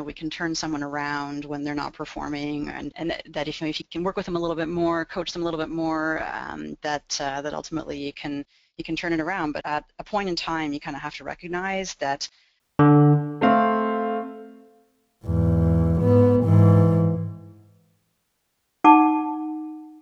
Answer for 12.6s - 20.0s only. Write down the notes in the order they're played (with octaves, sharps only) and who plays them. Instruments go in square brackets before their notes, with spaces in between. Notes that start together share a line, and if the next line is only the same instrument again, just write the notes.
[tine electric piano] D3
[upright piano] A3 C4 F5
[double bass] E2 G#2
G#2 B3
G#2 E3
[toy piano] D#4 F#5 A5 D6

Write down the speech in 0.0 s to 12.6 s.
know we can turn someone around when they're not performing and, and that if, you know, if you can work with them a little bit more coach them a little bit more um, that uh, that ultimately you can you can turn it around. But at a point in time you kind of have to recognize that